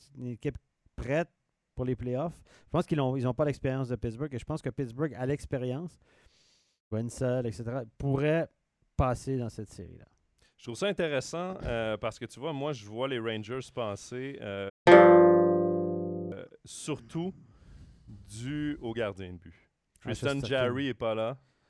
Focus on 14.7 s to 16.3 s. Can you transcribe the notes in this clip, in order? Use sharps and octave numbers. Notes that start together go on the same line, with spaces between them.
G2 F3